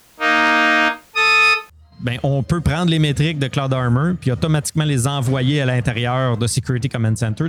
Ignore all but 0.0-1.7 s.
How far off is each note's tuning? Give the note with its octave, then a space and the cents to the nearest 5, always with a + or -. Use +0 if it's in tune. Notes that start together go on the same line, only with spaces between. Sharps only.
A#3 +5 D#4 +0
A4 +0 D#6 +0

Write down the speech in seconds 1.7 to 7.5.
Ben, on peut prendre les métriques de Cloud Armor puis automatiquement les envoyer à l'intérieur de Security Command Center.